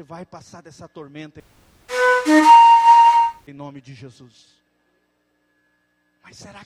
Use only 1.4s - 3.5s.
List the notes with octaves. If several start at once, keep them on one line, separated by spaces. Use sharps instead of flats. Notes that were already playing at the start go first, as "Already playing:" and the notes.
B4
D#4
A#5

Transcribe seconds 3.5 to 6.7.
em nome de Jesus. Mas será